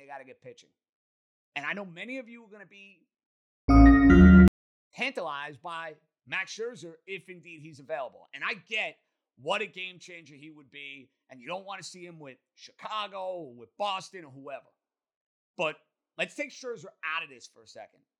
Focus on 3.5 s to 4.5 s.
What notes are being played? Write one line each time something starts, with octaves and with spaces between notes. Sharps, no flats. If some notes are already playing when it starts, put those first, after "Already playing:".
A1 C#4 F5 D#6
A#6
D#2 F#3 F4 F6 B6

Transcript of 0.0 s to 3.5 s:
they got to get pitching. And I know many of you are going to be